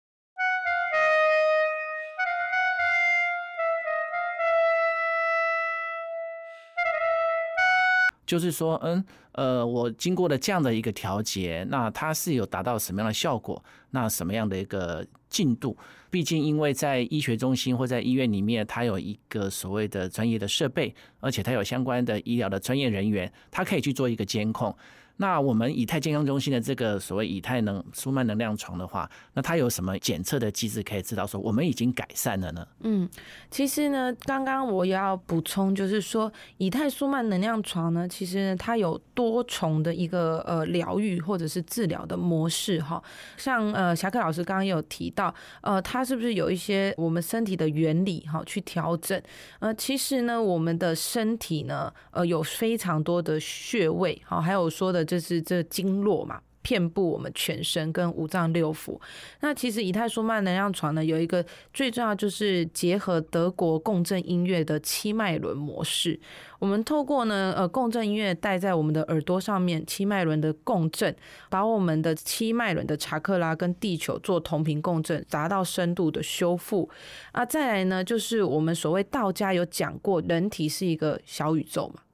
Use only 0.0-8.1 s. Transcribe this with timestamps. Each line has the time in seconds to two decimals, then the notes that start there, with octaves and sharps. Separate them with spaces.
0.39 F#5
0.66 F5
0.92 D#5
2.19 F#5
2.25 F5
2.52 F#5
2.79 F5
3.58 E5
3.85 D#5
4.12 F5
4.39 E5
6.77 F5
6.85 E5
6.93 D#5
7.00 E5
7.57 F#5